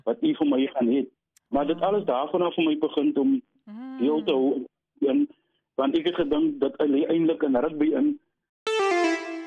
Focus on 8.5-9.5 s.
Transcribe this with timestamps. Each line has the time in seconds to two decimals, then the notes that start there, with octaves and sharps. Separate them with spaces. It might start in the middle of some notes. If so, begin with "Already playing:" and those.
8.67 A4
8.79 G4
8.91 F4
9.04 E4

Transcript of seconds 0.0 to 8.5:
wat u vir my gaan hê maar dit alles daarvan af vir my begin om Mm. deel te hou en want ek het gedink dat hy eintlik in rugby in